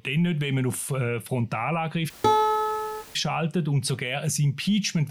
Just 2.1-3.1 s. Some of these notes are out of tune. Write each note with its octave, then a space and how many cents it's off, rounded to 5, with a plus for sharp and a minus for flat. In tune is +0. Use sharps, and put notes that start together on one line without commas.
A4 -35